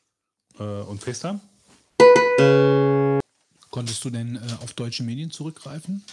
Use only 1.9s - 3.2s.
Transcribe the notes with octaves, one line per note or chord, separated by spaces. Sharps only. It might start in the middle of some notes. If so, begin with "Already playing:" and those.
B4
B4
C#3